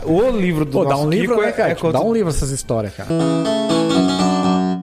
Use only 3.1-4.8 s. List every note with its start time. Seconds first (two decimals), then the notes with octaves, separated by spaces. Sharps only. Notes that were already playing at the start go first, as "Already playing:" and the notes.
Already playing: E3
3.20 C#3
3.45 A3
3.69 E3 C#4
3.90 C#4
3.95 F#2
4.08 C#4
4.19 F#2 D4
4.43 F#2